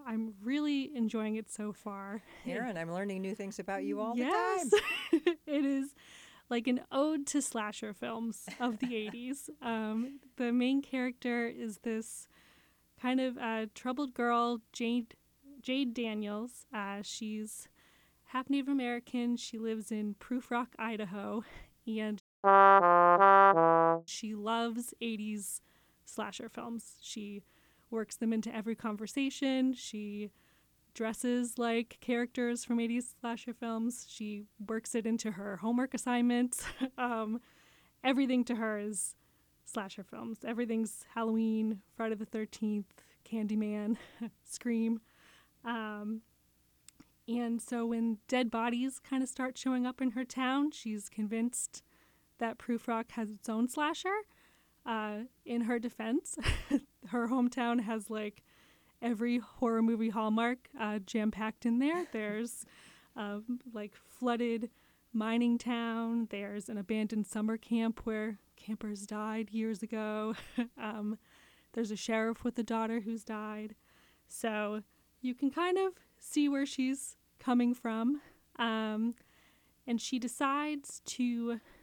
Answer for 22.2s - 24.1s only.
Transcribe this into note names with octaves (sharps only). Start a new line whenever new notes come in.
G3
F3
G3
E3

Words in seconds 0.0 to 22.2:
I'm really enjoying it so far. Erin, I'm learning new things about you all yes. the time. it is like an ode to slasher films of the 80s. Um, the main character is this kind of uh, troubled girl, Jade, Jade Daniels. Uh, she's half Native American. She lives in Proofrock, Idaho, and